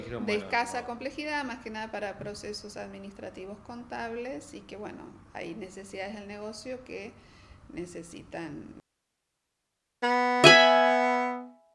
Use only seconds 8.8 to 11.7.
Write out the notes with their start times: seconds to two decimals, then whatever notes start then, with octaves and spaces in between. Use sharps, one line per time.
10.03 B3
10.44 E5 G#5 B5